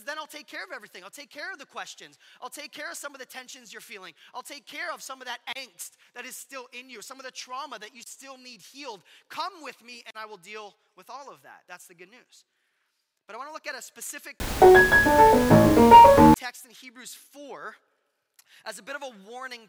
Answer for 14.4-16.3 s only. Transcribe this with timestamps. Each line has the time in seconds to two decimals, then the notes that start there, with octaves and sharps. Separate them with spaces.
14.62 F#4
14.75 G#6
14.92 G#6
15.05 D4
15.18 A4
15.33 B3
15.50 A1
15.64 G#2
15.77 A#3
15.91 A#4
16.04 C#5
16.17 D#2